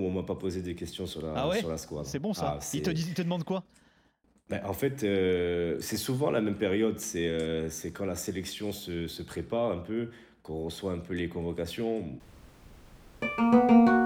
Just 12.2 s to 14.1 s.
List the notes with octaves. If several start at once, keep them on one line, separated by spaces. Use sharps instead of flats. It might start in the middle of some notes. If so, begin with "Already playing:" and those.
D5
A#3
B3
A#3
F#4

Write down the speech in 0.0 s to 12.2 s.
on m'a pas posé des questions sur la, ah sur la squad. C'est bon ça. Ah, ils, te, te demandent quoi? Ben, en fait, c'est souvent la même période. C'est quand la sélection se, se, prépare un peu qu'on reçoit un peu les convocations.